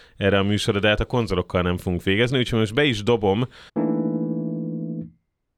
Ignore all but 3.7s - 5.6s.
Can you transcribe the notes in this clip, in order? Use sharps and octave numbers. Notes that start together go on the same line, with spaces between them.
E3 A3 A#3 D4 D#4